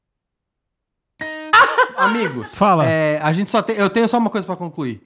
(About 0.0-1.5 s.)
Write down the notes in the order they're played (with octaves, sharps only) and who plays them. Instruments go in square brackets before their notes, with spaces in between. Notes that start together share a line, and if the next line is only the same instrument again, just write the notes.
[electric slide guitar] D#4 [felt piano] A#6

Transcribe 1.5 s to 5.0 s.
Amigos, Fala. é, a gente só tem. Eu tenho só uma coisa pra concluir.